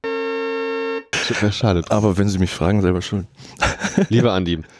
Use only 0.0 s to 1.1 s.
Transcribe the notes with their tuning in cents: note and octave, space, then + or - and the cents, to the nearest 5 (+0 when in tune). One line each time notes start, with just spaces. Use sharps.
C#4 -35 A#4 -45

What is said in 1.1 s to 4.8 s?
Ja, schade. Aber wenn sie mich fragen, selber schuld. Lieber Andi,